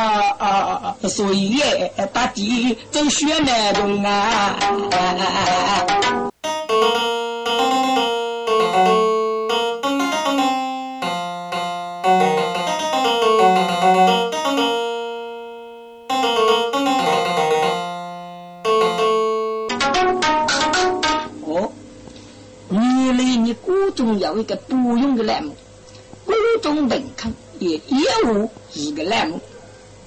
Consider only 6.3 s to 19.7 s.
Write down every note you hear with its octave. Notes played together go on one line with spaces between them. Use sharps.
D#4
A3
A#3
A#3
A#3
C4
C4
C4
A#3
A3
F3
F#3
A3
A#3
C#4
F4
D#4
C#4
C4
F3
F3
F#3
D#3
F3
F3
D#4
D#4
C4
A#3
A3
F#3
F3
F3
F#3
F#3
A#3
D#4
C#4
A#3
C4
A#3
A3
A#3
C#4
C4
F3
D#3
F3
F3
D#3
D#3
F3
A3
F3
A3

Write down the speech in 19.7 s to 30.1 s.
哦，你里你古中有一个不用的栏目，古中文康也业务一个栏目，